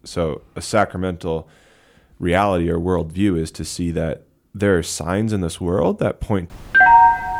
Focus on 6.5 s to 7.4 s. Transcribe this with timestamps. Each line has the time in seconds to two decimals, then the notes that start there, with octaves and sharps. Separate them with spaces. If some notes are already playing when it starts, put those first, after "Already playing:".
6.75 G6
6.80 F#5
6.86 A#5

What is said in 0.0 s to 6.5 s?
So, a sacramental reality or worldview is to see that there are signs in this world that point